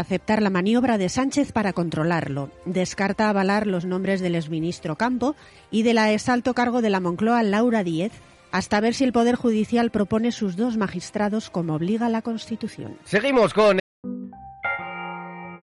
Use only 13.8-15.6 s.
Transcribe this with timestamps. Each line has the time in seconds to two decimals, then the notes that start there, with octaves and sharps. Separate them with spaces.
14.04 G3 B3
14.33 C2 G5
14.65 A#4 C#5 F5 G5 G#5
14.79 F3 G#4 A#4